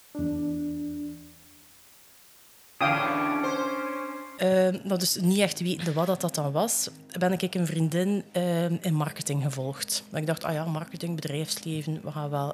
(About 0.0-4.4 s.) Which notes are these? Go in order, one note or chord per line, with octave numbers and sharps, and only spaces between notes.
E2 D4
E2 A2 D3 C#4 D4 F5 G5 D#6
C5